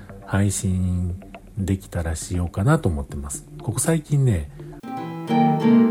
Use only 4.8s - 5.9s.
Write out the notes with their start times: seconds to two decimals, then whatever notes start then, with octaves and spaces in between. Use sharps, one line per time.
4.83 C4 G4
4.97 E3
5.27 D#3 F#3 A#3 E4 A4 G5
5.60 C3 G#3 A#3 D#4 F#4 A4